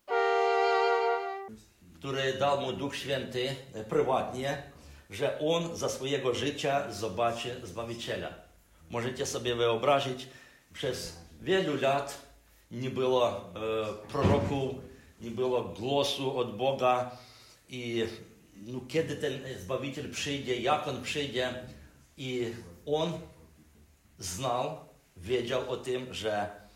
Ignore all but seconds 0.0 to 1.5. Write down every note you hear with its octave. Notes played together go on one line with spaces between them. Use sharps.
G4 A#4 F5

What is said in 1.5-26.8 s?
który dał mu Duch Święty prywatnie, że on za swojego życia zobaczy Zbawiciela. Możecie sobie wyobrazić, przez wielu lat nie było proroków, nie było głosu od Boga i no, kiedy ten Zbawiciel przyjdzie, jak on przyjdzie i on znał, wiedział o tym, że